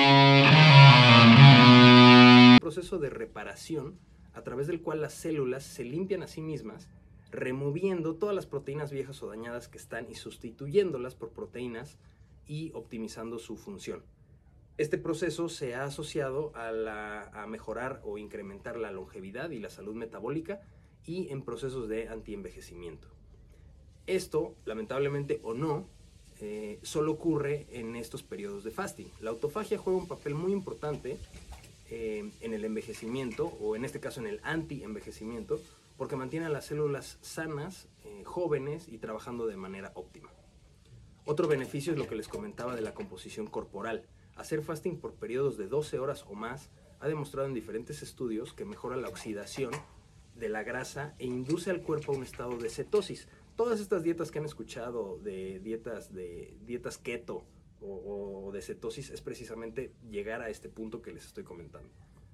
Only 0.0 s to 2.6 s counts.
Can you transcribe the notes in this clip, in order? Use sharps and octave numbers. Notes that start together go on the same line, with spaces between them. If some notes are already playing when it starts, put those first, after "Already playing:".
Already playing: C#3
D#3
C#3
B2
A#2
C#3
B2